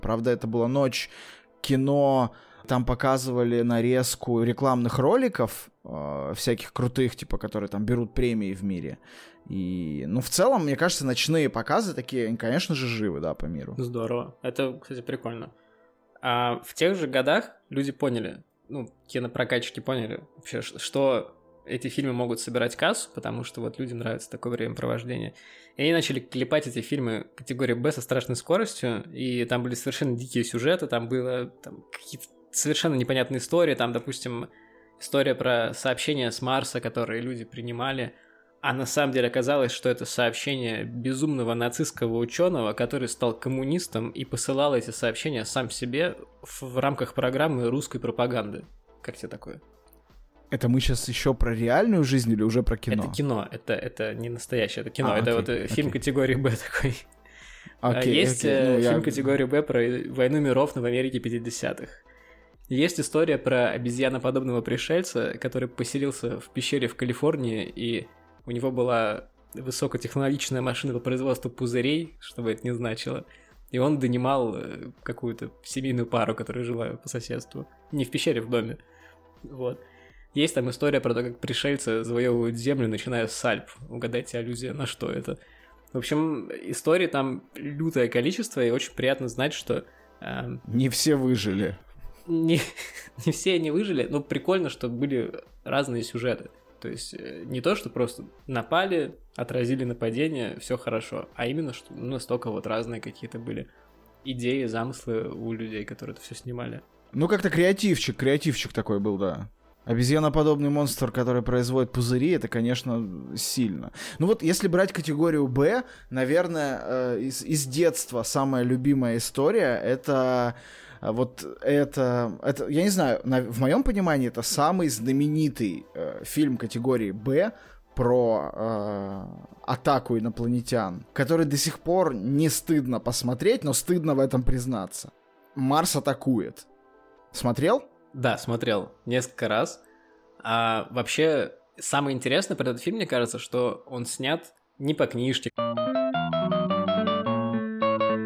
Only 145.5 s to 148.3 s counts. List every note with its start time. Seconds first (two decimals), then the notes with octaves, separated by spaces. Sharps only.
145.58 A#2 D5
145.77 D#5
145.87 C4
145.95 E5
146.14 E2 F5
146.33 E5
146.42 F#3
146.52 D#5
146.70 G2 D5
146.88 E5
146.98 A3
147.07 D5
147.26 A#2 C#5
147.53 A3
147.81 A2 C#5
148.00 C#5
148.10 A3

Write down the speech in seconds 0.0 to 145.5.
Правда, это была ночь кино, там показывали нарезку рекламных роликов, э, всяких крутых, типа, которые там берут премии в мире. И, ну, в целом, мне кажется, ночные показы такие, конечно же, живы, да, по миру. Здорово. Это, кстати, прикольно. А в тех же годах люди поняли, ну, кинопрокатчики поняли вообще, что эти фильмы могут собирать кассу, потому что вот людям нравится такое времяпровождение. И они начали клепать эти фильмы категории Б со страшной скоростью, и там были совершенно дикие сюжеты, там было там, какие-то совершенно непонятные истории, там, допустим, история про сообщения с Марса, которые люди принимали, а на самом деле оказалось, что это сообщение безумного нацистского ученого, который стал коммунистом и посылал эти сообщения сам себе в рамках программы русской пропаганды. Как тебе такое? Это мы сейчас еще про реальную жизнь или уже про кино? Это кино, это, это не настоящее, это кино. А, это окей, вот фильм окей. категории Б такой. Окей, Есть окей. Ну, фильм я... категории Б про войну миров в Америке 50-х. Есть история про обезьяноподобного пришельца, который поселился в пещере в Калифорнии, и у него была высокотехнологичная машина по производству пузырей, что бы это ни значило. И он донимал э, какую-то семейную пару, которая жила по соседству. Не в пещере, в доме. Вот. Есть там история про то, как пришельцы завоевывают землю, начиная с Альп. Угадайте, аллюзия на что это. В общем, истории там лютое количество, и очень приятно знать, что... Э, не все выжили. Не, не все они выжили, но прикольно, что были разные сюжеты. То есть э, не то, что просто напали, отразили нападение, все хорошо, а именно, что ну, настолько вот разные какие-то были идеи, замыслы у людей, которые это все снимали. Ну, как-то креативчик, креативчик такой был, да. Обезьяноподобный монстр, который производит пузыри, это, конечно, сильно. Ну вот, если брать категорию Б, наверное, э, из, из детства самая любимая история это э, вот это, это, я не знаю, на, в моем понимании это самый знаменитый э, фильм категории Б про э, атаку инопланетян, который до сих пор не стыдно посмотреть, но стыдно в этом признаться. Марс атакует. Смотрел? Да, смотрел несколько раз. А вообще, самое интересное про этот фильм, мне кажется, что он снят не по книжке,